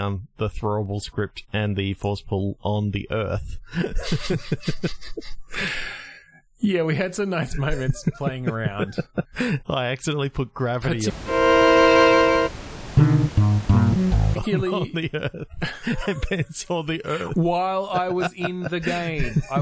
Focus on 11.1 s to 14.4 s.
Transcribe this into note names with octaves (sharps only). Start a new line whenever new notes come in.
E4 A#4 C5
B2 D3 D#3
G#2
G2 A#2
E3 F#3
G#1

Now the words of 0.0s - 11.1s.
um the throwable script and the force pull on the Earth. Yeah, we had some nice moments playing around. I accidentally put gravity